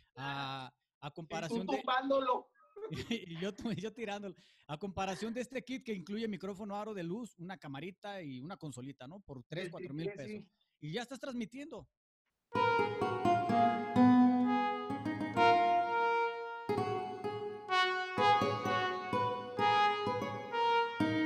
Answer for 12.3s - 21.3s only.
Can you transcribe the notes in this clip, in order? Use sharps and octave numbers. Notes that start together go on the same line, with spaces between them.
A#4 B4
G#4
F#4
F4
A#3 G#4
B3
G#4
C#4
D#4
D#4
F4 A#4
A#4
G#4
F#4
G#4
F#4
G#4 B4
C#5
F#4 C#5
B4
G#4 A#4
B4
C#5
A#4
D#4